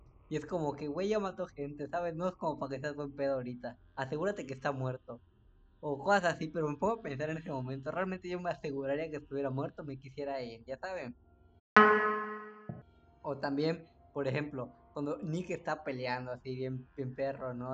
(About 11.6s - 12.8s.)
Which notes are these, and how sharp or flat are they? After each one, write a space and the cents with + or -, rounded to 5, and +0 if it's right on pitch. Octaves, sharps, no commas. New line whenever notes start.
G#3 +35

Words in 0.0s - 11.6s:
Y es como que, güey, ya mató gente, ¿sabes? No es como para que seas buen pedo ahorita. Asegúrate que está muerto. O cosas así, pero me pongo a pensar en ese momento. Realmente yo me aseguraría que estuviera muerto, me quisiera ir, ya saben.